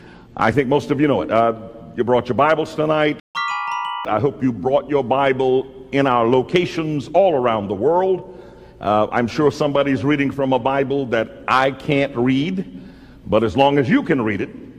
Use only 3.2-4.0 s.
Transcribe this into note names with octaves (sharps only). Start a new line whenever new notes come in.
A#5 C#6 D6 F6 B6
G#5 B5 D#7
A#5 B5
F#7